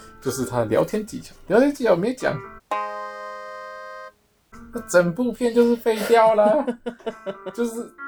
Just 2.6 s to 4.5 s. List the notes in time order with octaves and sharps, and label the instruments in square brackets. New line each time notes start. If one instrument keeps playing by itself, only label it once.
[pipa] G#3 [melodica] C5 D#5